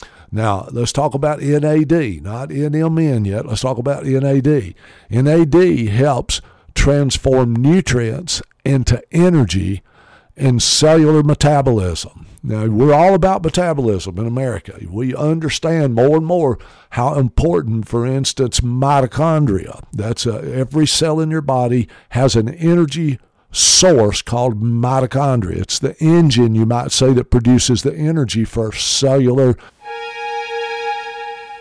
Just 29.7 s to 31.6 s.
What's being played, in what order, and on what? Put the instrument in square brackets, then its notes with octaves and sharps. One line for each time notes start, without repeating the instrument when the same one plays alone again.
[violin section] A#4 G#5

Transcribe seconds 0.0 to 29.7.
Now, let's talk about NAD, not NMN yet. Let's talk about NAD. NAD helps transform nutrients into energy in cellular metabolism. Now, we're all about metabolism in America. We understand more and more how important, for instance, mitochondria. That's a, every cell in your body has an energy source called mitochondria. It's the engine, you might say, that produces the energy for cellular